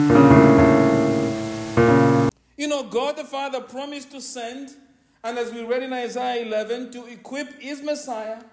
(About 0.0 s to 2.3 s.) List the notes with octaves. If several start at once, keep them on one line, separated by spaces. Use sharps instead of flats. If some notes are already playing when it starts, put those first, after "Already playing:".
Already playing: D3
A#2
C#3
A2
A#2
A2
A#2
C#3